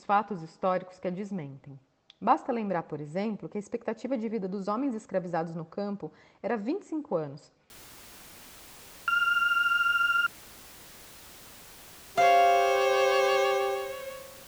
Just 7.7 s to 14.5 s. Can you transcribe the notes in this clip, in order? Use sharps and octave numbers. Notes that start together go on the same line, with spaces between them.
F6
G4 C5 C#5 F5